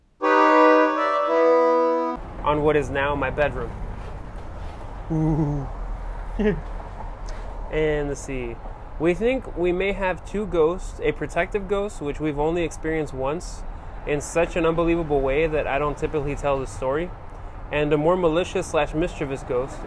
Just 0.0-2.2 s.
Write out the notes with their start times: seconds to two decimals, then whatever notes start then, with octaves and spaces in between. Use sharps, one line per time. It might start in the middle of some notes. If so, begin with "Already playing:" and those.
0.22 D#4 G4 B4 C#5
0.97 D5 E5
1.28 B3 E4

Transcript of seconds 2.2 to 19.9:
on what is now my bedroom. Ooh. and let's see. We think we may have two ghosts a protective ghost, which we've only experienced once in such an unbelievable way that I don't typically tell the story, and a more malicious slash mischievous ghost.